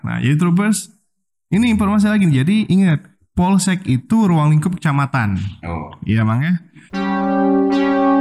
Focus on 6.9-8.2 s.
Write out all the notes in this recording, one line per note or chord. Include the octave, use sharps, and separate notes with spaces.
G3 C#4 G4
G3 C#4 G4